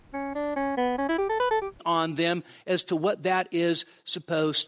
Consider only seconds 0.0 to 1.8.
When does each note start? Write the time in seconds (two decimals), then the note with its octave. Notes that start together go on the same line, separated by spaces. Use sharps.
0.13 C#4
0.35 D4
0.56 C#4
0.77 B3
0.98 C#4
1.09 E4
1.18 G4
1.29 A4
1.40 B4
1.51 A4
1.61 G4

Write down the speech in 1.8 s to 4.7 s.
on them as to what that is supposed